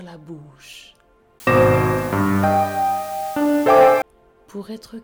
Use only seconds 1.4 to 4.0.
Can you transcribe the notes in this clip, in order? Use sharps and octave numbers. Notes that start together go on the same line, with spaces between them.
G#1 B2 C5 D6 A#6 E7
G2
D#5 G5
D4
A4 C5 E5 G5 G#5 D6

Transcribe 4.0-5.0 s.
pour être